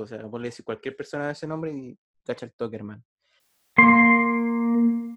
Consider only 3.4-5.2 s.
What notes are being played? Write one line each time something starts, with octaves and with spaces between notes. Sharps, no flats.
A#3 C6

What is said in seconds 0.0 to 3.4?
O sea, vos le decís cualquier persona de ese nombre y cacha el toque, hermano.